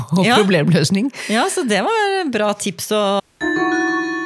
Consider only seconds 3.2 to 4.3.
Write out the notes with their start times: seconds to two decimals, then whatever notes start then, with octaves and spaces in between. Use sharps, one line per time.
3.41 D#4 F4 A6
3.56 E4 F#4 C#6
3.72 F#6
3.88 C#6
4.03 A6